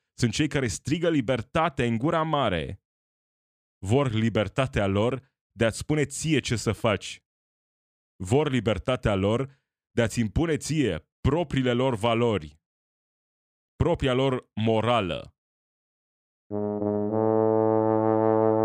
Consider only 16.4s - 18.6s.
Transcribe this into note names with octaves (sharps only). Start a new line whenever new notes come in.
G#2
G#2
A2